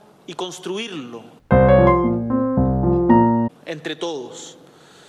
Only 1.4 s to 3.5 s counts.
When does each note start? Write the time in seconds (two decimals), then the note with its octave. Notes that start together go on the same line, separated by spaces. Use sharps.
1.51 C2 C5
1.68 C#5
1.78 F3
1.87 C6
2.04 A#2
2.30 C4
2.57 C2
2.83 F3
3.09 A#2 A#5